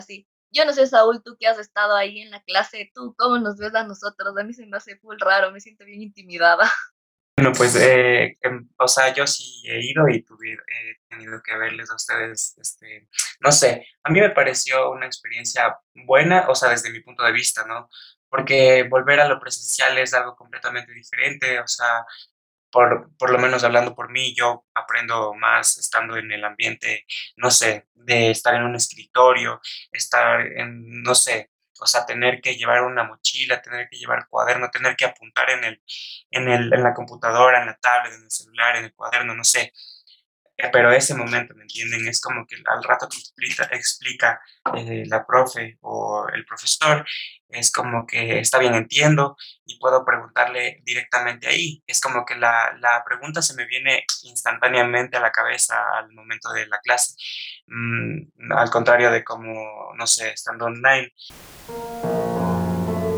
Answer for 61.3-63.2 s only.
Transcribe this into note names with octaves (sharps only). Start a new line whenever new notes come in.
A#3
A#1
F#2
A3